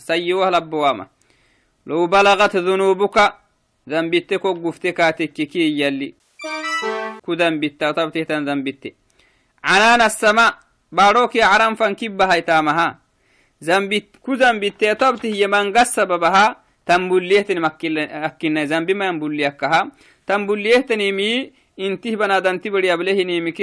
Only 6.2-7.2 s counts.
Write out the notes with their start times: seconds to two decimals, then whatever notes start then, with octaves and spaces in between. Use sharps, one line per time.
6.39 D#4 D6 D7
6.62 B5 E6 B6
6.82 A3 G4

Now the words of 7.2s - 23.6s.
كذنبت طبتك ذنبت. عنان السماء باروك يا عرم فانكبها يتامها ذنبت كذنبت طبته يمن قصب بها تنبليه أكنا ذنب ما ينبليكها تنبليه تنمي انتي